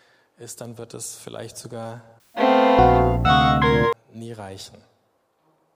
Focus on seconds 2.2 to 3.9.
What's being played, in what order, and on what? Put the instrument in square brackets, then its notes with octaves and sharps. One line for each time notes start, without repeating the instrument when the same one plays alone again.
[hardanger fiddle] A3 C4 [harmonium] B3 F5
[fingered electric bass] A#1 [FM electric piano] F#4
[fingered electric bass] D2 C3 [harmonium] D#5 F5 [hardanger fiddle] F#5 C#6 [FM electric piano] E6
[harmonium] A#2 [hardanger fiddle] A#4 [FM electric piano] C6 G#6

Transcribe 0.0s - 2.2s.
ist, dann wird es vielleicht sogar